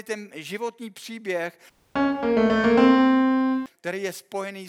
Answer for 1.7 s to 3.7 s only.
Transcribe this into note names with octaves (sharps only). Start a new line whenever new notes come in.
C#4
A#3
A3
A3
A#3
C4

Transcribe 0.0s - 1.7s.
ten životní příběh,